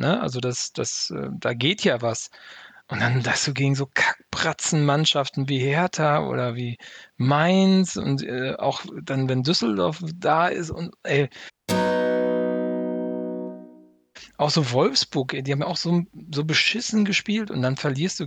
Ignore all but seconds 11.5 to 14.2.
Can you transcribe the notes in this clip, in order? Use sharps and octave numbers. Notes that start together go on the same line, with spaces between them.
F#3 B3 D#4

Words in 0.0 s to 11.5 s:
Ne? Also das, das, äh, da geht ja was. Und dann, dass du gegen so Kackbratzenmannschaften wie Hertha oder wie Mainz und äh, auch dann, wenn Düsseldorf da ist und ey,